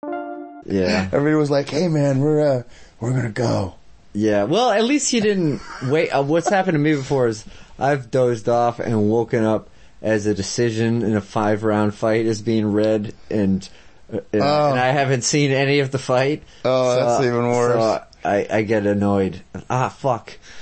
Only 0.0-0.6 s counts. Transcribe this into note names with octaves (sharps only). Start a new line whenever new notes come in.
D4 F4 F5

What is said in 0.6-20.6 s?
Yeah. Everybody was like, "Hey man, we're uh, we're gonna go." Yeah, well, at least you didn't wait. Uh, what's happened to me before is I've dozed off and woken up as a decision in a five round fight is being read and, uh, and, Oh. and I haven't seen any of the fight. Oh, that's even worse. So I, I get annoyed. Ah, fuck.